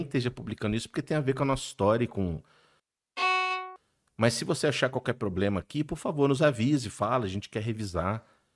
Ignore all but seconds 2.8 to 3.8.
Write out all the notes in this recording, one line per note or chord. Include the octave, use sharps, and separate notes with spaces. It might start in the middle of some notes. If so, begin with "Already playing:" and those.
F#4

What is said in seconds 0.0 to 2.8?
esteja publicando isso, porque tem a ver com a nossa história e com.